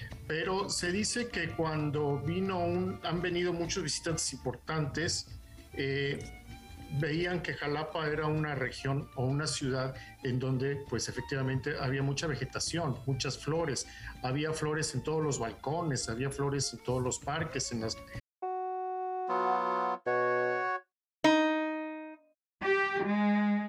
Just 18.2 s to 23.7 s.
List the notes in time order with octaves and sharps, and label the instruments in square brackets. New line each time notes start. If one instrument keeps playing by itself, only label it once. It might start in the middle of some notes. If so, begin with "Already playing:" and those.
[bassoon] F#4
[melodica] F#3 B3 F4
[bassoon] B2 [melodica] F#4 C#5
[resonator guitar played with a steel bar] D#4
[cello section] G4
G#3